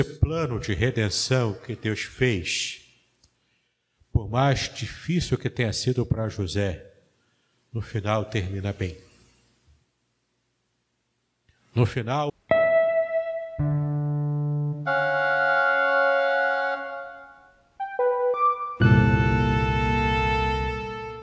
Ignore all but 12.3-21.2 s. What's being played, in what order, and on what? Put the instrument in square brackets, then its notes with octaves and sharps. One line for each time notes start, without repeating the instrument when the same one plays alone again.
[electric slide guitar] E5
[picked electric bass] D3
[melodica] C#4 F5 F#5
[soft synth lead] G5
B4
D6
[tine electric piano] G1 C2 F#6 [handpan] A#2 [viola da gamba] A#3 A4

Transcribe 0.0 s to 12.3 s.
plano de redenção que Deus fez, por mais difícil que tenha sido para José, no final termina bem. No final,